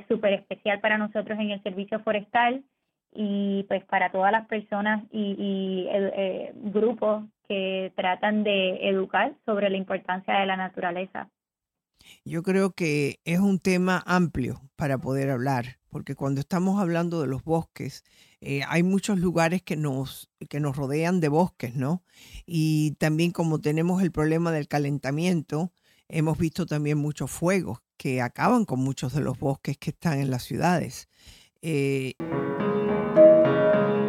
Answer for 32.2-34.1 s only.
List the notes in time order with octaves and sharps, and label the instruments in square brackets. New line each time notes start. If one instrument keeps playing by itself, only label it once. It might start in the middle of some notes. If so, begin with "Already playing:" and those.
Already playing: [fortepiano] D#2 E3
C#3
G#3
D#2
[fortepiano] E3 [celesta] D#5
[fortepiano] C#3
G#3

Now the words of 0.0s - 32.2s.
súper especial para nosotros en el servicio forestal y pues para todas las personas y, eh, eh, grupos que tratan de educar sobre la importancia de la naturaleza. Yo creo que es un tema amplio para poder hablar, porque cuando estamos hablando de los bosques, eh, hay muchos lugares que nos, que nos rodean de bosques, ¿no? Y también como tenemos el problema del calentamiento, hemos visto también muchos fuegos que acaban con muchos de los bosques que están en las ciudades. Eh,